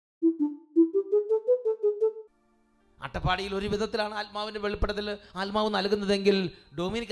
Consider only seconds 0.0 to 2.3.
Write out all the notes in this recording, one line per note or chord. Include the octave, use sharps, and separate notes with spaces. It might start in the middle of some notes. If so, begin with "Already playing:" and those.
E4
D4
E4
G4
G#4
A4
B4
A4
G#4
A4